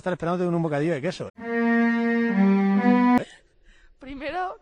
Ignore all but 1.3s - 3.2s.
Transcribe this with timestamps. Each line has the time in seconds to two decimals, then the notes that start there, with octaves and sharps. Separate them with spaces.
1.40 A#3
2.34 G3
2.81 B3